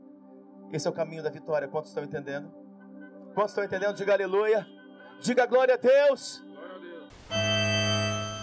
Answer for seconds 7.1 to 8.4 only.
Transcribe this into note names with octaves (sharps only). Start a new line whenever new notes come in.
G#2 E5 G6